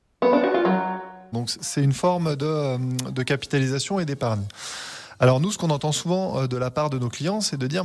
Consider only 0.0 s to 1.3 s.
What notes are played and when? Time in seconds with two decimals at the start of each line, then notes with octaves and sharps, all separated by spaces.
0.22 B3
0.33 D4
0.44 F#4
0.54 F4
0.65 F#3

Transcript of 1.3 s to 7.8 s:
Donc, c'est une forme de, euh, de capitalisation et d'épargne. Alors nous, ce qu'on entend souvent de la part de nos clients, c'est de dire,